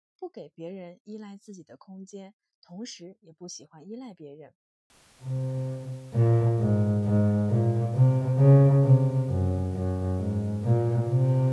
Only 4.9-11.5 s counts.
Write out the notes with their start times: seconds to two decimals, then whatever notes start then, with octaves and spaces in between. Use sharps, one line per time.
5.23 C3
6.14 A#2
6.58 G#2
7.04 G#2
7.49 A#2
7.94 C3
8.38 C#3
8.83 C3
9.28 F#2
9.73 F#2
10.18 G#2
10.63 A#2
11.09 C3